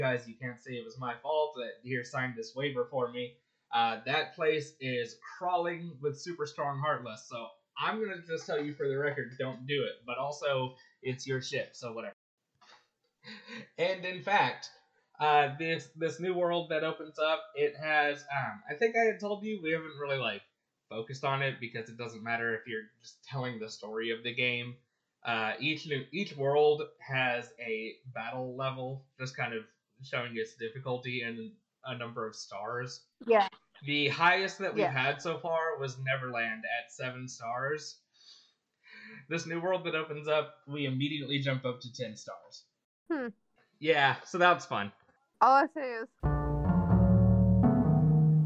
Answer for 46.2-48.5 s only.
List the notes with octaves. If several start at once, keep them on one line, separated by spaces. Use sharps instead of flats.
A#1 D3
F#2 F3
C#2 A2 F3 F#3
C#3 A3 B3
D#3